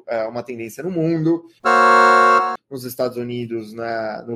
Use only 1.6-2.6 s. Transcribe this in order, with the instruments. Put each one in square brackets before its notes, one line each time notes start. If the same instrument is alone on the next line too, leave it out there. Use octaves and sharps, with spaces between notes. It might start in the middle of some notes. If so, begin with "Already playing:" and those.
[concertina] A#3 F#4 C5 C#5 E6 F6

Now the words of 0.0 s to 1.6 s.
é uma tendência no mundo.